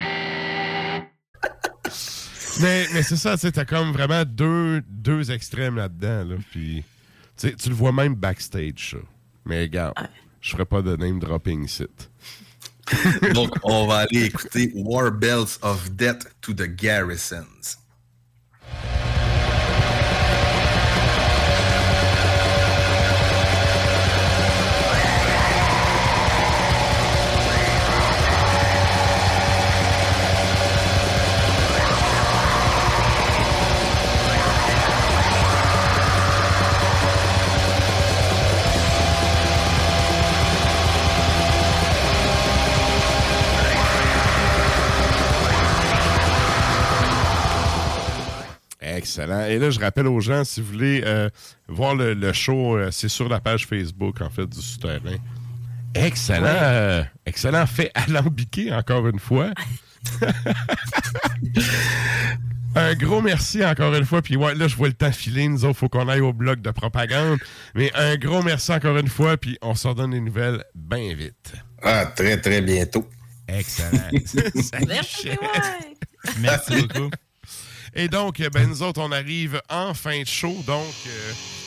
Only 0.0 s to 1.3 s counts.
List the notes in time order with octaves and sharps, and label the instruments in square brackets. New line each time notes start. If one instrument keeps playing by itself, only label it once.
[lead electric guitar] E2 G4